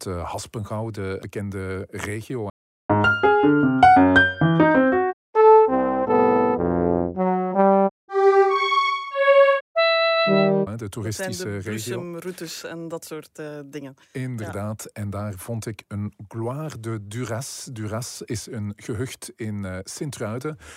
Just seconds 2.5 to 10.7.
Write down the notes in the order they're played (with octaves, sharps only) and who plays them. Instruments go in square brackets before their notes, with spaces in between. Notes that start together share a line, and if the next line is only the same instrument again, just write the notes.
[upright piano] G#2
F6
G#4
D3
C3
F#5
F#2
G6
E3
D#4
C4
F#4
[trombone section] A4
C2 C4
C2 A2 B3 A4
B1 F2
F#3
G3
[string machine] G4
C#6
C#5
[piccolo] E5
[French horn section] D#3 G3